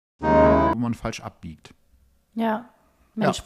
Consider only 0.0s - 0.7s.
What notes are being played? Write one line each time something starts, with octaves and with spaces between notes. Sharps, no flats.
D#2 C#3 G#3 D#4
E4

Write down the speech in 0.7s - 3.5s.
wo man falsch abbiegt. ja. Mensch, Ja.